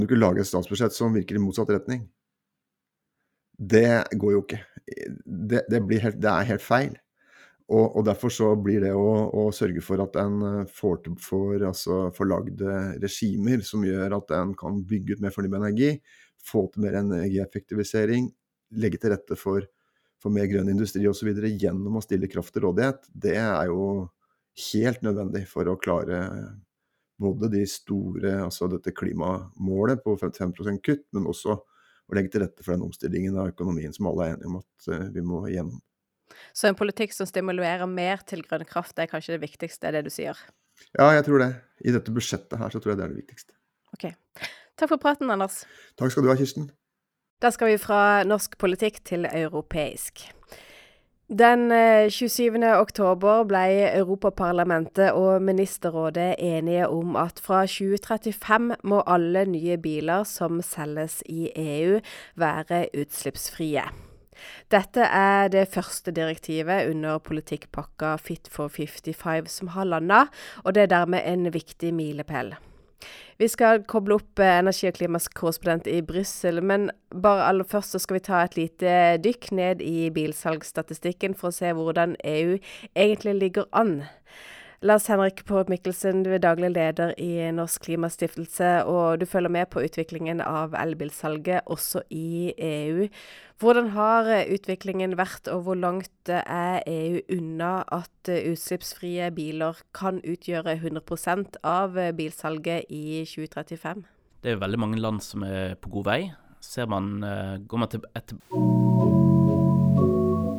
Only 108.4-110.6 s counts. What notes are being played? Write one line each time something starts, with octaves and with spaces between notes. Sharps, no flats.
B2 F#3 A3 D#4
F#2 C#3 F#3 A3 E4
F#2 C#3 F#3 A3
F#2 E3 A3 F#4